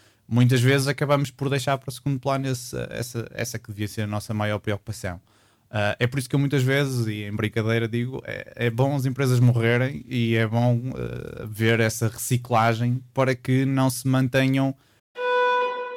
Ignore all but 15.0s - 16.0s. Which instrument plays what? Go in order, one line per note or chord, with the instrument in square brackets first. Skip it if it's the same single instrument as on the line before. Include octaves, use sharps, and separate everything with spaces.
[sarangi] B4